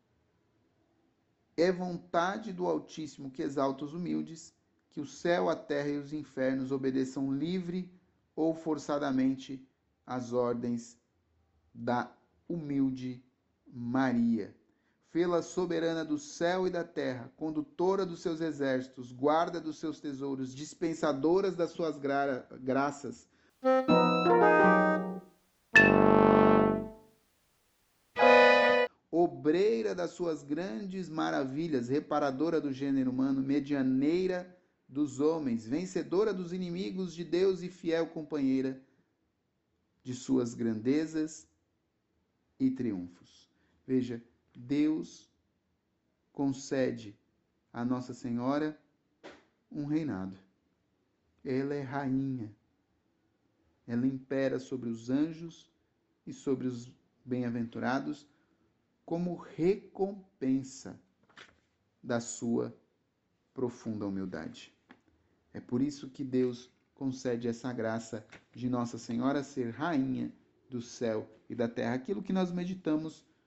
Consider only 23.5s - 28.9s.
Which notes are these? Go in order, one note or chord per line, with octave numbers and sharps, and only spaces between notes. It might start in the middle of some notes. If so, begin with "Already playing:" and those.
C4
F3 B3 D#4 E6
F4 A#4
D#4 G#4
F#3 G4
G1 A3 A6 E7
B3 B4 C5 D5 D#5 F5 G#5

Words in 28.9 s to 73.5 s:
obreira das suas grandes maravilhas, reparadora do gênero humano, medianeira dos homens, vencedora dos inimigos de Deus e fiel companheira de suas grandezas e triunfos. Veja, Deus concede a Nossa Senhora um reinado. Ela é rainha. Ela impera sobre os anjos e sobre os bem-aventurados como recompensa da sua profunda humildade. É por isso que Deus concede essa graça de Nossa Senhora ser rainha do céu e da terra, aquilo que nós meditamos